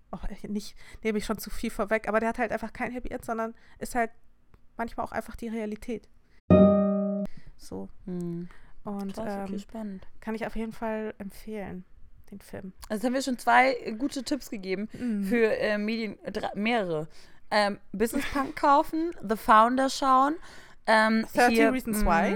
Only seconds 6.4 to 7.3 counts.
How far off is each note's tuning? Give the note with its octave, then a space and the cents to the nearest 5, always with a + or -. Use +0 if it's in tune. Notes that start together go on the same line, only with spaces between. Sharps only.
G3 +5 D#5 -10